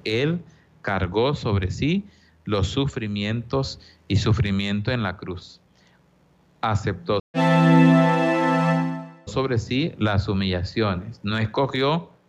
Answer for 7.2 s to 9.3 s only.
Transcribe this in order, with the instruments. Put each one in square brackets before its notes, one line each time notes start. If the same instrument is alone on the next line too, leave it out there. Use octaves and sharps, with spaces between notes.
[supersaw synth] E3 C4 E5 A5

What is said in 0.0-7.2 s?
Él cargó sobre sí los sufrimientos y sufrimiento en la cruz. Aceptó